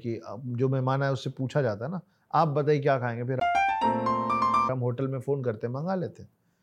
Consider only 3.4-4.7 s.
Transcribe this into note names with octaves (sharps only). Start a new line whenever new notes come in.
F5
G5
A5
A#2 A3 C4 A#5
C6
D6
C6
D6